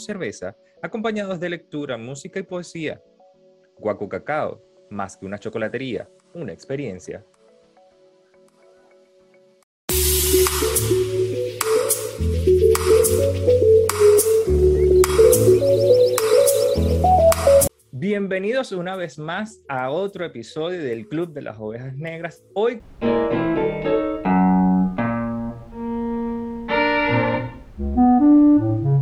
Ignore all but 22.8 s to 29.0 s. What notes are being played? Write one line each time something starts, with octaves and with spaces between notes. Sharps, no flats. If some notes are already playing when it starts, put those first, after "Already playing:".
G#3 A#3 E4 G4 G#4 D5
E3 A3 C4 E4 F4
D#3 G3 A4
D#4 A4 C#5
F#2
A#2
A#3
D4 A#4
A#2 C4
C#2
B3
D4
A2
C#3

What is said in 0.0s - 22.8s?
cerveza, acompañados de lectura, música y poesía. Guacu Cacao, más que una chocolatería, una experiencia. Bienvenidos una vez más a otro episodio del Club de las Ovejas Negras. Hoy